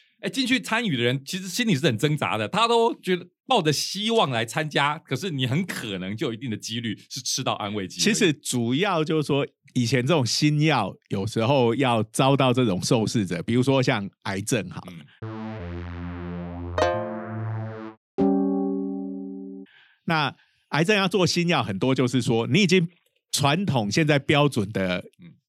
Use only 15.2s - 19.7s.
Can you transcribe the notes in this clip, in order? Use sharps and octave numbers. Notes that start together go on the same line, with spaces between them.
A2
F2
F3 D#5
A2
G3 C#4 G4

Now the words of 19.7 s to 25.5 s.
那。癌症要做新药，很多就是说，你已经传统现在标准的